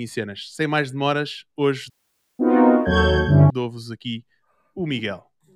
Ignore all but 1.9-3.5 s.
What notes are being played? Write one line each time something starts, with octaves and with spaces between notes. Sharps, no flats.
B3 C4 D#4 F4 F#4 A#4
D#2 F#3 A4 C#5 G6 G#6
G2 D3 C#4 E4